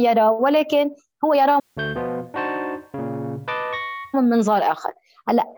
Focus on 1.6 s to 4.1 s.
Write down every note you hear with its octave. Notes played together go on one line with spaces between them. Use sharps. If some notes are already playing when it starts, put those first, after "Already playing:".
D2 A3 G6
B2 F3 B3 F4
D4 D#4 F#4 C5 A5
A#2 C#3
B4 D#5 A5 D6
C#6 A#6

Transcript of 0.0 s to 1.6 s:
يراه ولكن هو يراه